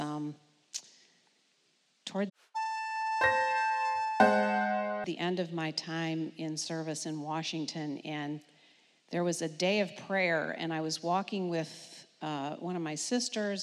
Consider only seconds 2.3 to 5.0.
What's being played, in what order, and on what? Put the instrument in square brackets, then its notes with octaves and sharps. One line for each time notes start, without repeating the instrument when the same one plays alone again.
[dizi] A5
[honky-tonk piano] C5 A#6
G#3 C5 F#5